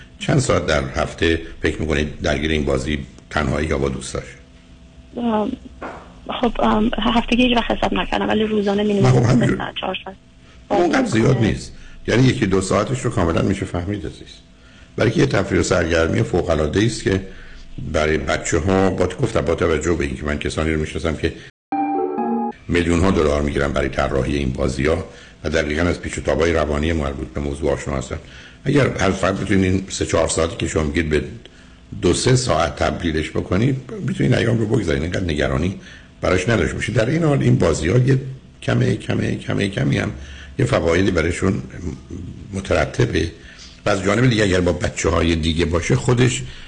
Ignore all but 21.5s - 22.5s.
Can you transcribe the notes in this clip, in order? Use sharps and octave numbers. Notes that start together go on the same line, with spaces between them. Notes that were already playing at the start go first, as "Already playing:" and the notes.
D4 G5
F#4 A4
A#3 G#5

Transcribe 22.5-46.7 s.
میلیون ها دلار می‌گیرن برای طراحی این بازی ها و دقیقا از پیش و تابای روانی مربوط به موضوع آشنا هستن اگر هر فرد بتونین سه چهار ساعتی که شما میگید به دو سه ساعت تبدیلش بکنید می‌تونید ایام رو بگذارید. اینقدر نگرانی براش نداشت باشه. در این حال این بازی ها یه کمه کمه کمه کمی هم یه فوایدی برایشون مترتبه و از جانب دیگه اگر با بچه های دیگه باشه خودش